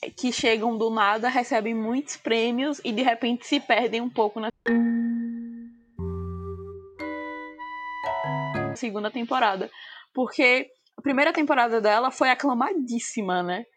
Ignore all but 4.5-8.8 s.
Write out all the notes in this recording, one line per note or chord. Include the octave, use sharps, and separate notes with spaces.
A#3 A#4
F2 G4
D#4 B4 D5
B5
C#5 E5 F#5 A5 A#5
D3 C4
A2 C#4 F4 G#4 D#5 F#5 G#6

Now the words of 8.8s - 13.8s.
segunda temporada. Porque a primeira temporada dela foi aclamadíssima, né?